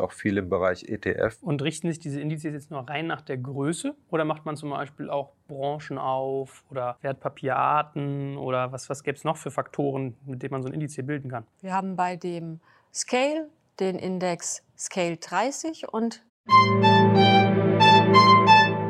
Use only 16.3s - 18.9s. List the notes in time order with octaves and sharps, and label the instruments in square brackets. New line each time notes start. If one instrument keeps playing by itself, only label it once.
[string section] A2 E3 G3 C6
A5
G5
A5
C6
A5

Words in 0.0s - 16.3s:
auch viel im Bereich ETF. Und richten sich diese Indizes jetzt nur rein nach der Größe oder macht man zum Beispiel auch Branchen auf oder Wertpapierarten oder was, was gäbe es noch für Faktoren, mit denen man so ein Indiz bilden kann? Wir haben bei dem Scale den Index Scale 30 und